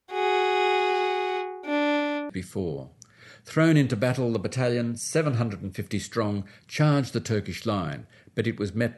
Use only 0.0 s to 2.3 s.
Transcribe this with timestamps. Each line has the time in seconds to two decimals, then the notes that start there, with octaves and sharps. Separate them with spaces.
0.12 F#4 G#4
1.65 D4